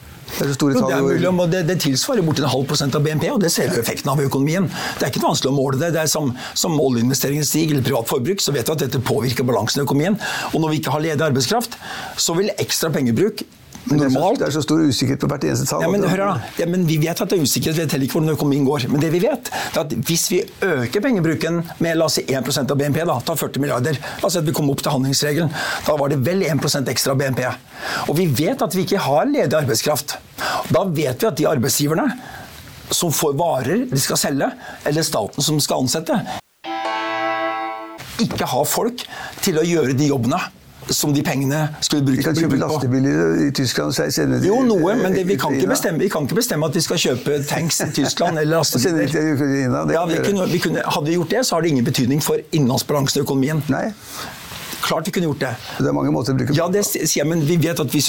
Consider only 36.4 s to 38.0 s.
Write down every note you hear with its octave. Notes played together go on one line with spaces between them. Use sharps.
E4 E5 G5
A3